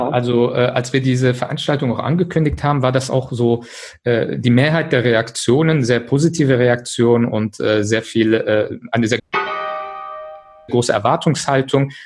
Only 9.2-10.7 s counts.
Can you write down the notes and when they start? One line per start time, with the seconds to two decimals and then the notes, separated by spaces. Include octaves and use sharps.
9.34 F#4 G4 A5 D#6 F#6
9.46 D#5 G5 D6 D#6